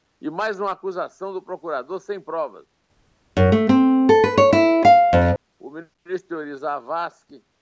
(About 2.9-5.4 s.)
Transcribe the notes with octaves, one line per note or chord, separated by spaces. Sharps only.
F#2
A3
C4
A4
B4
C#5
E4
F5
F2